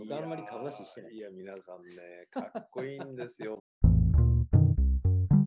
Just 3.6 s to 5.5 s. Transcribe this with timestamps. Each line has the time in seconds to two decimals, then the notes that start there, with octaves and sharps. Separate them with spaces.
3.84 A#1 F2 A2 E3
4.13 D2 A#2
4.53 F#2 B2 D3 D#3
4.77 C2
5.05 F#2
5.31 D3 G3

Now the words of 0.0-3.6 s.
僕あんまり顔出ししてない。いや、皆さんね、かっこいいんですよ。